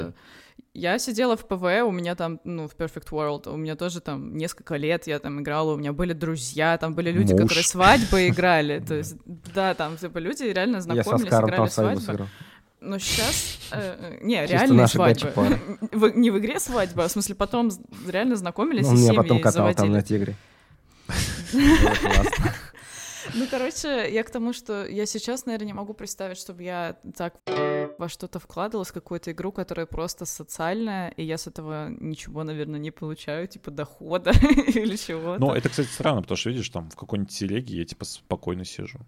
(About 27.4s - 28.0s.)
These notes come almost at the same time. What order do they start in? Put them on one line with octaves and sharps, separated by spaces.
F#3 D4 D3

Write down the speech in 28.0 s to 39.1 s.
во что-то вкладывалась, какую-то игру, которая просто социальная, и я с этого ничего, наверное, не получаю, типа дохода или чего-то. Ну, это, кстати, странно, потому что, видишь, там в какой-нибудь телеге я, типа, спокойно сижу,